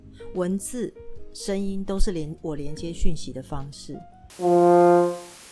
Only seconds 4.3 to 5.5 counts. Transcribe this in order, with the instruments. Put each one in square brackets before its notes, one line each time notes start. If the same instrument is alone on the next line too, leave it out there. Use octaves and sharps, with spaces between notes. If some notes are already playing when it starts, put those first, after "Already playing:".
[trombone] F3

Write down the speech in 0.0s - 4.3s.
文字、声音都是连我连接讯息的方式，